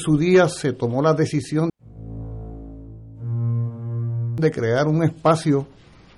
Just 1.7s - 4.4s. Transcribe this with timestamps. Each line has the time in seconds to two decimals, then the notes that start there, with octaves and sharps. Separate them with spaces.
1.82 A1
3.18 A#2
3.70 A#2